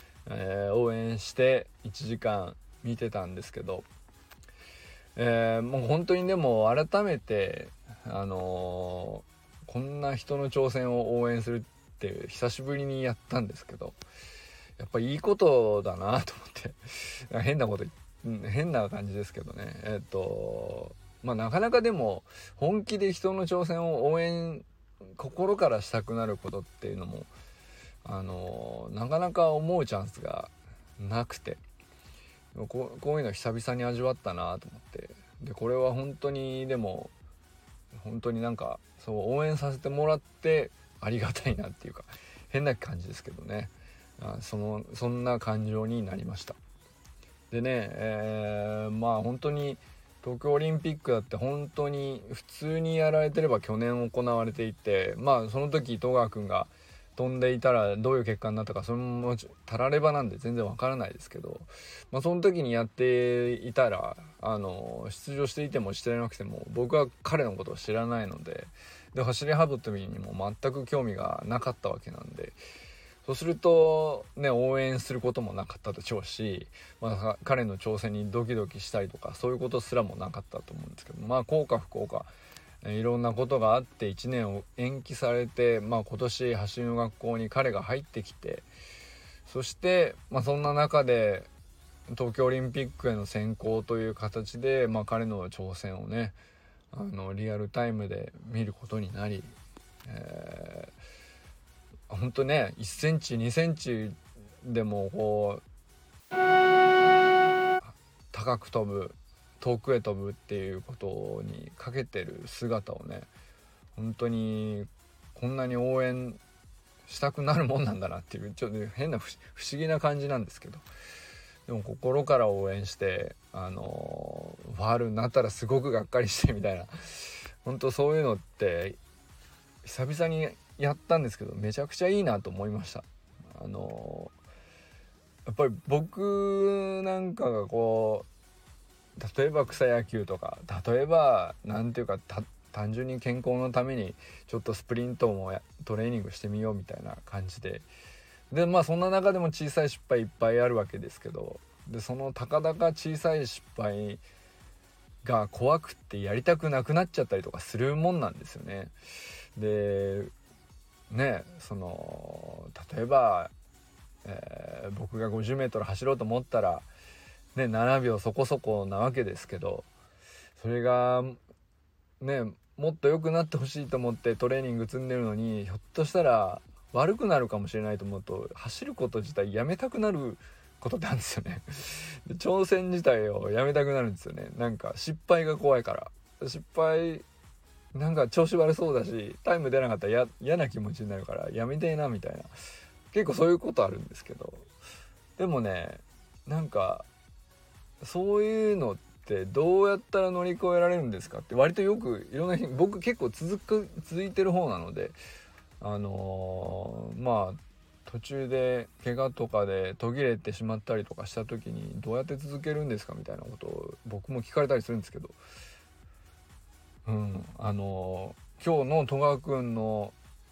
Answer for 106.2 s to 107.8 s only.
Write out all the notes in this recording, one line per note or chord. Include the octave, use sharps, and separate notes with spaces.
F#4 F#5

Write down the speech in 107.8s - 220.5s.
高く飛ぶ遠くへ飛ぶっていうことにかけてる姿をね本当にこんなに応援したくなるもんなんだなっていうちょっと変な不思議な感じなんですけど。でも心から応援してあのファールになったらすごくがっかりしてみたいな本当そういうのって久々にやったんですけどめちゃくちゃいいなと思いました。あのやっぱり僕なんかがこう例えば草野球とか例えば何ていうか単純に健康のためにちょっとスプリントもトレーニングしてみようみたいな感じで。でまあそんな中でも小さい失敗いっぱいあるわけですけどでそのたかだか小さい失敗が怖くってやりたくなくなっちゃったりとかするもんなんですよね。でねその例えば、えー、僕が 50m 走ろうと思ったら、ね、7秒そこそこなわけですけど それがねもっと良くなってほしいと思ってトレーニング積んでるのにひょっとしたら悪くなるかもしれないと思うと走ること自体やめたくなることなんですよね。で挑戦自体をやめたくなるんですよね。なんか失敗が怖いから。失敗なんか調子悪そうだしタイム出なかったら嫌な気持ちになるからやめてえなみたいな。結構そういうことあるんですけど。でもねなんかそういうのってどうやったら乗り越えられるんですかって割とよくいろんな僕結構続く続いてる方なのであのー、まあ途中で怪我とかで途切れてしまったりとかした時にどうやって続けるんですかみたいなことを僕も聞かれたりするんですけどうんあの、今日の戸川君の